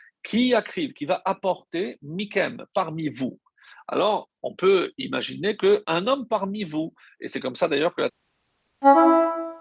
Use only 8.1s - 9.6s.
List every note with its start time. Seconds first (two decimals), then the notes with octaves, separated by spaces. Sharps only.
8.84 C#4
8.95 E4
9.05 E4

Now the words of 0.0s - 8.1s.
qui accrive, qui va apporter Mikem parmi vous? Alors, on peut imaginer qu'un homme parmi vous, et c'est comme ça d'ailleurs que la